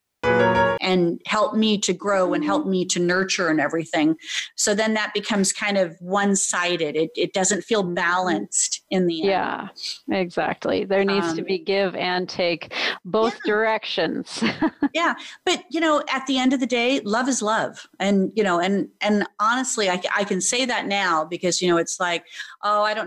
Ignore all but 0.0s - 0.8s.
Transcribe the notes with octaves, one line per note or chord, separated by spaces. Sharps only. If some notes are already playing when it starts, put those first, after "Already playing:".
A#2 F#3 G#4 B4
A#4 C#5
A#4 C#5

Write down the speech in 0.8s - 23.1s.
and help me to grow and help me to nurture and everything. So then that becomes kind of one sided. It, it doesn't feel balanced in the end. Yeah, exactly. There needs to Um, be give and take both directions. yeah but you know at the end of the day love is love and you know and and honestly I, I can say that now because you know it's like oh i don't